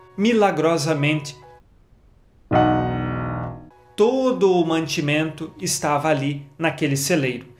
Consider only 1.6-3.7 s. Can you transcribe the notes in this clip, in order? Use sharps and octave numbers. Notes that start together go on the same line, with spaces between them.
E1 B1 D#4 F#5